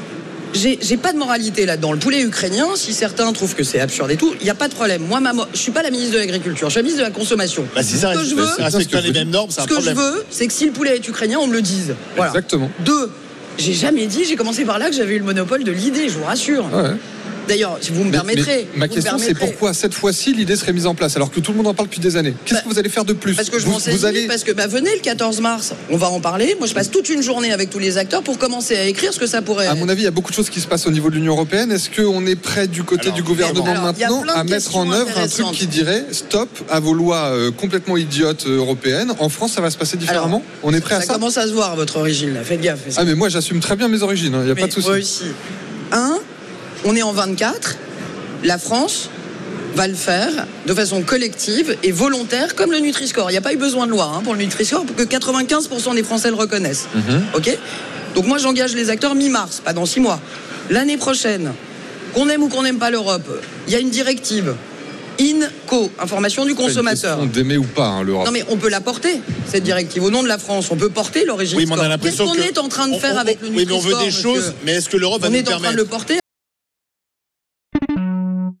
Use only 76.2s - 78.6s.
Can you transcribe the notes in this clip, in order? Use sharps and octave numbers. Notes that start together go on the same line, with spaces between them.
D4
C#4
D4
F#3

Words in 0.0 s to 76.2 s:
J'ai pas de moralité là-dedans. Le poulet ukrainien, si certains trouvent que c'est absurde et tout, il n'y a pas de problème. Moi, ma mo- je suis pas la ministre de l'Agriculture, je suis la ministre de la Consommation. Bah, si ça Ce que je veux- les mêmes normes, c'est un Ce que je veux, c'est que si le poulet est ukrainien, on me le dise. Voilà. Exactement. Deux, j'ai jamais dit, j'ai commencé par là que j'avais eu le monopole de l'idée, je vous rassure. Ouais. D'ailleurs, si vous me Mais- permettrez. mais ma question, c'est pourquoi cette fois-ci l'idée serait mise en place alors que tout le monde en parle depuis des années Qu'est-ce Bah, que vous allez faire de plus Parce que je vous, vous allez parce que bah, venez le 14 mars, on va en parler. Moi, je passe toute une journée avec tous les acteurs pour commencer à écrire ce que ça pourrait À être. mon avis, il y a beaucoup de choses qui se passent au niveau de l'Union européenne. Est-ce qu'on est prêt du côté Alors, du gouvernement alors, maintenant à mettre en œuvre un truc qui dirait stop à vos lois euh, complètement idiotes euh, européennes En France, ça va se passer différemment On est prêt à ça ça commence à se voir, votre origine, là. Faites gaffe. Ah, mais moi, j'assume très bien mes origines. Il n'y a pas de souci. Moi aussi. Un, on est en 24. La France va le faire de façon collective et volontaire, comme le Nutri-Score. Il n'y a pas eu besoin de loi hein, pour le Nutri-Score, pour que 95% des Français le reconnaissent. Mhm. OK? Donc moi, j'engage les acteurs mi-mars, pas dans six mois. L'année prochaine, qu'on aime ou qu'on n'aime pas l'Europe, il y a une directive. INCO, information du consommateur. question d'aimer ou pas hein, l'Europe. Non mais on peut la porter, cette directive. Au nom de la France, on peut porter l'origine Oui, mais on a score. l'impression Qu'est-ce qu'on que- est en train de on- faire on- avec le Oui, mais on veut Nutri-Score, des choses, mais est-ce que l'Europe va on nous est en train permettre de le porter